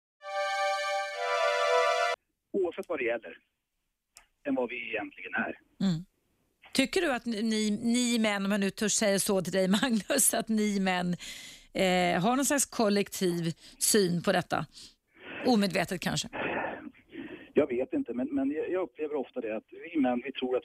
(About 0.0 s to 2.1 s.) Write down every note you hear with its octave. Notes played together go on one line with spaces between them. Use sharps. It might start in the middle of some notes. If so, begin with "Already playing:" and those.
D5 G5 C#7
B4 D5 E5 F5 D6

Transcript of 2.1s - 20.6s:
oavsett vad det gäller, än vad vi egentligen är. Mm. Tycker du att ni, ni män, om jag nu törs säga så till dig Magnus, att ni män eh, har någon slags kollektiv syn på detta? Omedvetet kanske? Jag vet inte, men, men jag upplever ofta det att vi män, vi tror att